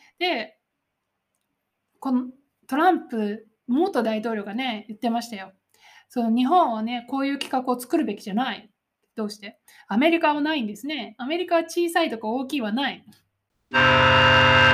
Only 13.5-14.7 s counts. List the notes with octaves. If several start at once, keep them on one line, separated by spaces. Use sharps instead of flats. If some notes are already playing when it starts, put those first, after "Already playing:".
E2 G2 C3 C5 A#5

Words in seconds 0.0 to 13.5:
で、このトランプ元大統領がね、言ってましたよ。その日本はね、こういう企画を作るべきじゃない。どうして？アメリカはないんですね。アメリカは小さいとか大きいはない。